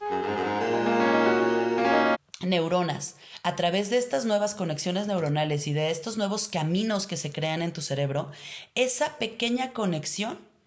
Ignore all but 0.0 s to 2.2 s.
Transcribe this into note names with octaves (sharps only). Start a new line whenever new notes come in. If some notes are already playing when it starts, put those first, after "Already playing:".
Already playing: G#4
F#2
F#2
G#2
F#2
G#2
A#2
G#3
A#3
C#4
D#4
F#4
A#3
C#4
D#4